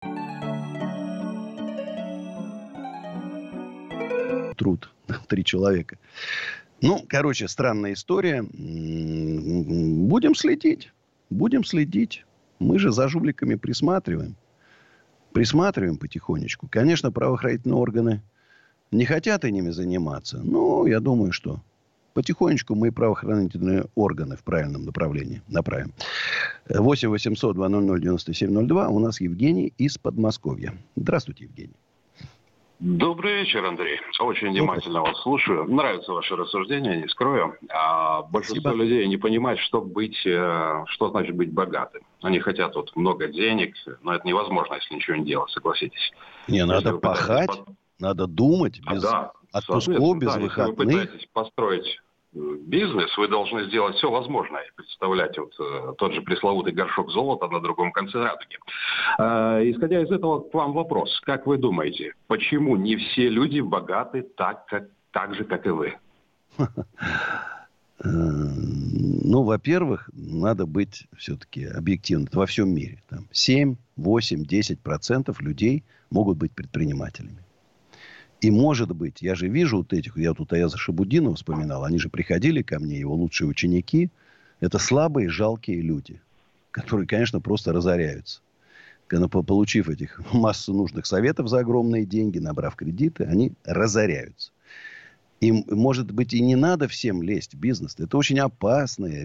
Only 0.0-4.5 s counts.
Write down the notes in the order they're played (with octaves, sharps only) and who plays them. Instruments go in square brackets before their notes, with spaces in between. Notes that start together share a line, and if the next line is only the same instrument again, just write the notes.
[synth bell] D3 F#3 A3 D4 G5
A5
G#5
D3 F#3 A3 D4 E5
E5
F#3 A3 D4 D#5
F#3 A3 D4
F#3 A3 D4 D#5
D5
C#5
D#5
F#3 A3 D4 E5
F3 G#3 C#4
F3 G#3 C#4 F#5
G5
G#5
D#5
F#3 B3 D4
F#3 B3 D4
E3 A3 C4 E5
A#4
B4
C5
E3 A3 C4 B4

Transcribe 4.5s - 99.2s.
труд. Три человека. Ну, короче, странная история. Будем следить. Будем следить. Мы же за жуликами присматриваем. Присматриваем потихонечку. Конечно, правоохранительные органы не хотят ими заниматься. Но я думаю, что потихонечку мы правоохранительные органы в правильном направлении направим. 8 800 200 9702. У нас Евгений из Подмосковья. Здравствуйте, Евгений. Добрый вечер, Андрей. Очень внимательно вас слушаю. Нравятся ваши рассуждения, не скрою. А большинство Спасибо. людей не понимает, что быть, э, что значит быть богатым. Они хотят вот много денег, но это невозможно, если ничего не делать, согласитесь. Не, если надо пахать, пытаетесь... надо думать без а, да, отпусков, без да, выходных. Если вы пытаетесь построить бизнес, вы должны сделать все возможное представлять вот э, тот же пресловутый горшок золота на другом конце радуги. Э, исходя из этого, к вам вопрос. Как вы думаете, почему не все люди богаты так, как, так же, как и вы? Ну, во-первых, надо быть все-таки объективным. во всем мире. Там 7, 8, 10 процентов людей могут быть предпринимателями. И может быть, я же вижу вот этих, я тут Аяза Шабудинова вспоминал, они же приходили ко мне, его лучшие ученики. Это слабые, жалкие люди, которые, конечно, просто разоряются. Когда, получив этих массу нужных советов за огромные деньги, набрав кредиты, они разоряются. Им, может быть, и не надо всем лезть в бизнес. Это очень опасная,